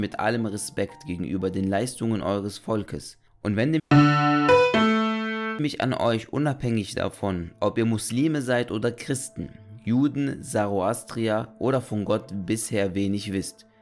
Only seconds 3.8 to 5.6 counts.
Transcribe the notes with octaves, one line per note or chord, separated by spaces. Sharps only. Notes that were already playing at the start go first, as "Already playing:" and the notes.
D3
B4
A3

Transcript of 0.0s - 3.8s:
mit allem Respekt gegenüber den Leistungen eures Volkes und wende